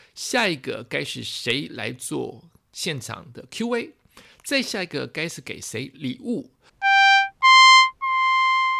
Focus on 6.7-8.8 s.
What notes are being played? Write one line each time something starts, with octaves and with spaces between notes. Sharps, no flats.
G5
C6
C6